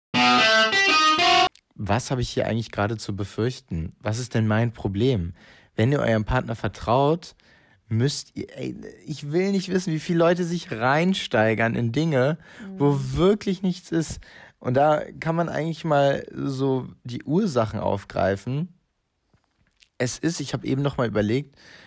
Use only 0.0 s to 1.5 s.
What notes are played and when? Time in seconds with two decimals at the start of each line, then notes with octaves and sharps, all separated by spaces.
0.15 B2
0.38 A3
0.72 G4
0.89 D#4 D#5
1.19 F4 F#4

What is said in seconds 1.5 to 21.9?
was habe ich hier eigentlich gerade zu befürchten? Was ist denn mein Problem? Wenn ihr eurem Partner vertraut, müsst ihr, ey, ich will nicht wissen, wie viele Leute sich reinsteigern in Dinge, mhm. wo wirklich nichts ist. Und da kann man eigentlich mal so die Ursachen aufgreifen. Es ist, ich habe eben noch mal überlegt,